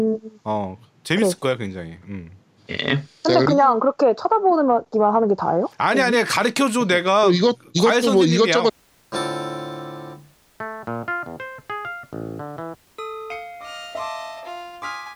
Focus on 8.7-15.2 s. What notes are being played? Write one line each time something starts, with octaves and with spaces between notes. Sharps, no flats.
A2 D3 C4 F4 A4 D6
A3
A#2
F4
E2
C5
G#4
F5
A1
D3
E3
A4 D#6
F5 C#7 D#7
D#5 D6 F6
D#5 E5 A5 C6 D6
F4
G#5 C6 D6 D#6 F6 B6